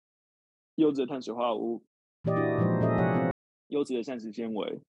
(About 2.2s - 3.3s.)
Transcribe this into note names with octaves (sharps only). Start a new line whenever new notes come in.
A#2 E3 A#3 G4 D5 D#5
D4 E4 F#4
A#2 F3 G#3 D#4 C5
A#2 C#4 A4 D#5 E5
C3 F3 G4 C#5 F#5
B3 C4 F4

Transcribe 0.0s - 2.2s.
优质的碳水化合物、